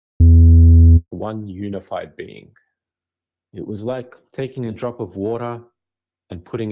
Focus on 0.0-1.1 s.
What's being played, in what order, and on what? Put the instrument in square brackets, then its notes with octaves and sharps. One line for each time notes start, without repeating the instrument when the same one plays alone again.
[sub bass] E2